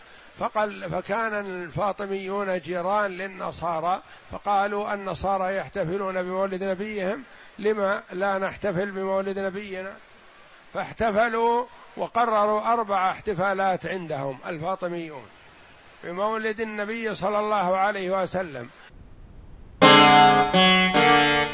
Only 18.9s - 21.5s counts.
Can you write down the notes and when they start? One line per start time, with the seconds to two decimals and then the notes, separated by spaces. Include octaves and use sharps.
19.82 D3 G#3 C4
20.54 F#3
20.94 D3 A#3